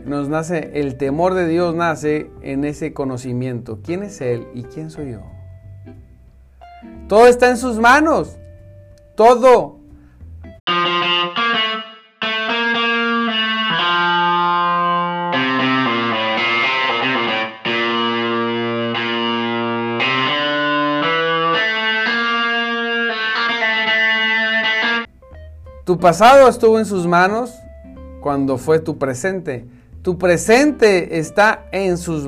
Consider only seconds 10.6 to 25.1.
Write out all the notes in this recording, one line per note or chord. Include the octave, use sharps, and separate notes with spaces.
F3
F3
F3
A#3
A3
A3
A#3
A#3
A3
E3
F3
C3
C3
A#2
A2
A#2
C3
A#2
C3
A#2
A2
A#2
A#2
C3
D3
E3
A3
A#3
A3
A#3
A#3
A3
A3
A3
A#3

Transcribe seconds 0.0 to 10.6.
nos nace, el temor de Dios nace en ese conocimiento. ¿Quién es Él y quién soy yo? Todo está en sus manos. Todo.